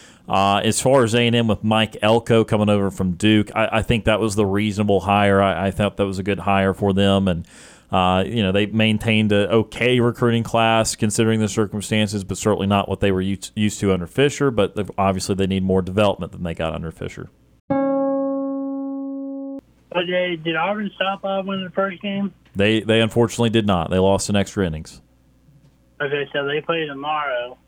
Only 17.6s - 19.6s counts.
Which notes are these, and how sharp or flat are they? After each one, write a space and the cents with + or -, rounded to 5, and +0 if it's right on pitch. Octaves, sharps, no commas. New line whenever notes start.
C#4 -25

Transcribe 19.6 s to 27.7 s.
But did Auburn stop Auburn win the first game? They they unfortunately did not. They lost in extra innings. Okay, so they play tomorrow.